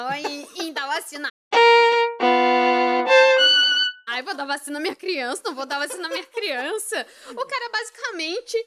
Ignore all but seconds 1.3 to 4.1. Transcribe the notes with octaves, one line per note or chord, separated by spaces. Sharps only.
A#4
B3 F4
C5 A5
F#6